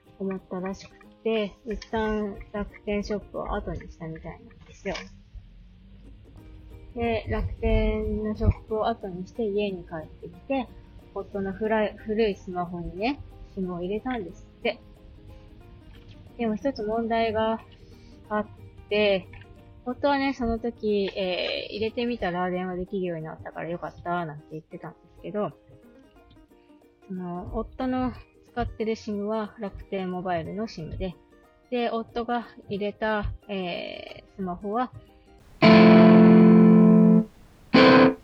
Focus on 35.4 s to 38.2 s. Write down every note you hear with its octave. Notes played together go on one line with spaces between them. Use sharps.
F3 A3 E4 F4
B3 C4 E4 A4 B4 C5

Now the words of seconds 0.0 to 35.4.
思ったらしくて、一旦楽天ショップを後にしたみたいなんですよ。で、楽天のショップを後にして家に帰ってきて、夫の古いスマホにね、SIM を入れたんです。でも一つ問題があって、夫はね、その時、えー、入れてみたら電話できるようになったからよかった、なんて言ってたんですけど、その、夫の 使ってる SIM は楽天モバイルの SIM で、で、夫が入れた、えー、スマホは、